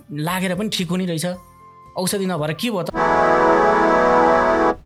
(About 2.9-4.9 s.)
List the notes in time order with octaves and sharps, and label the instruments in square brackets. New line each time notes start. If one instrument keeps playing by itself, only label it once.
[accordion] E3 F#3 G#3 A3 B3 E4